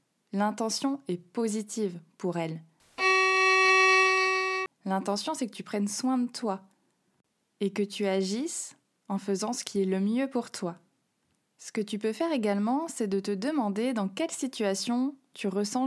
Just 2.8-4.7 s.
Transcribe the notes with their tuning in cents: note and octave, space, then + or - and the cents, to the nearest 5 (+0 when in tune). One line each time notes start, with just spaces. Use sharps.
F#4 +35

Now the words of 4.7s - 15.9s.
L'intention, c'est que tu prennes soin de toi, et que tu agisses en faisant ce qui est le mieux pour toi. Ce que tu peux faire également, c'est de te demander dans quelle situation tu ressens